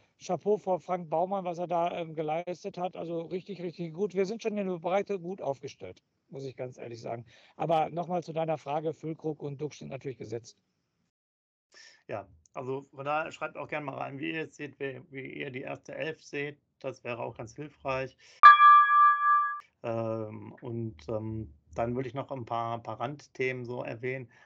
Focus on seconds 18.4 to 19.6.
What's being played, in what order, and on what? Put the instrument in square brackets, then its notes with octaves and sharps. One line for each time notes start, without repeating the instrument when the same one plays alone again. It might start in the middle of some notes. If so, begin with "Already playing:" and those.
[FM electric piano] D6 G#6